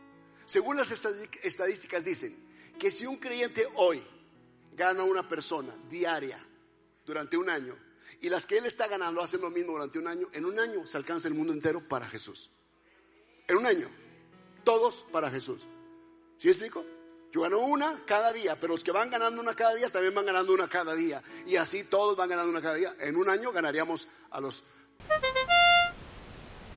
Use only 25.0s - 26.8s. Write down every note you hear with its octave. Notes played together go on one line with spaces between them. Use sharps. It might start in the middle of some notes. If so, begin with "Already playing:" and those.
D#5
C5
C5
F5